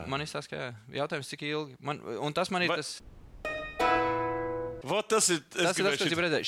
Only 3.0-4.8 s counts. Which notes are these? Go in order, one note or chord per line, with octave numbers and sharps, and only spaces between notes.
D#5
A#2 E4 B4 F#5